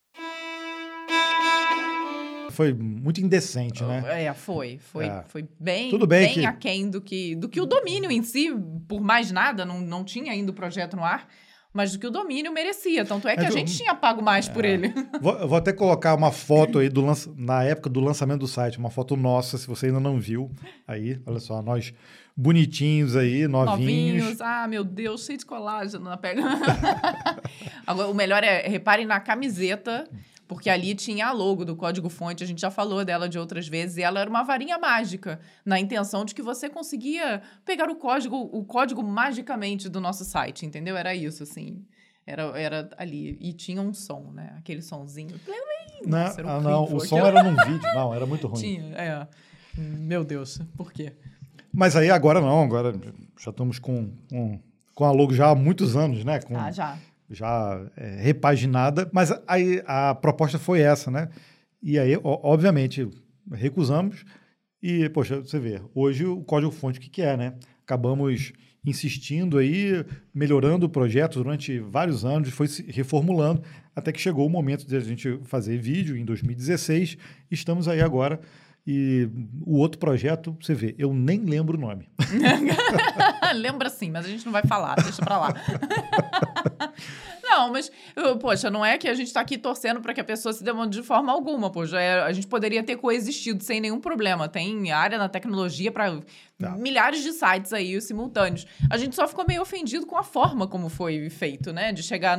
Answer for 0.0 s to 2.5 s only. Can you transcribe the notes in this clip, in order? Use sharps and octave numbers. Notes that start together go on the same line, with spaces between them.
E4
E4
E4
E4
D4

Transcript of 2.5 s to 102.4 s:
foi muito indecente, né? É, foi. Foi, É. foi bem, Tudo bem bem que- aquém do que, do que o domínio em si, por mais nada, não, não tinha ainda o projeto no ar, mas do que o domínio merecia. Tanto é que É a que eu- gente tinha pago mais por ele. Vou, vou até colocar uma foto aí do lança, na época do lançamento do site, uma foto nossa, se você ainda não viu. Aí, olha só, nós bonitinhos aí, novinhos. Novinhos. Ah, meu Deus, cheio de colágeno na pele. Agora, o melhor é, reparem na camiseta, porque ali tinha a logo do código fonte, a gente já falou dela de outras vezes, e ela era uma varinha mágica, na intenção de que você conseguia pegar o código, o código magicamente do nosso site, entendeu? Era isso, assim. Era, era ali. E tinha um som, né? Aquele sonzinho. Nossa, era ah, não, o som era num vídeo. Não, era muito ruim. Tinha, é. Meu Deus, por quê? Mas aí agora não, agora já estamos com, com, com a logo já há muitos anos, né? Com, Ah, já. Já é, repaginada, mas aí a proposta foi essa, né? E aí, obviamente, recusamos e, poxa, você vê, hoje o código-fonte, o que, que é, né? Acabamos insistindo aí, melhorando o projeto durante vários anos, foi se reformulando, até que chegou o momento de a gente fazer vídeo em 2016, estamos aí agora. E o outro projeto, você vê, eu nem lembro o nome. Lembra sim, mas a gente não vai falar, deixa pra lá. não, mas, eu, poxa, não é que a gente tá aqui torcendo para que a pessoa se demande de forma alguma, poxa. é- a gente poderia ter coexistido sem nenhum problema. Tem área na tecnologia para Tá. milhares de sites aí simultâneos. A gente só ficou meio ofendido com a forma como foi feito, né? De chegar,